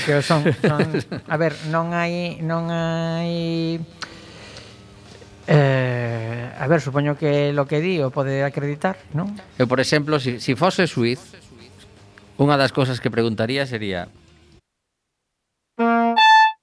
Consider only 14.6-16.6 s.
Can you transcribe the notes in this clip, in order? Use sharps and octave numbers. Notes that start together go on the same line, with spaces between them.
A#3
A5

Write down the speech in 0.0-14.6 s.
É que son, son a ver, non hai non hai Eh, a ver, supoño que lo que di o pode acreditar, non? Eu, por exemplo, se si, si fose suiz, unha das cousas que preguntaría sería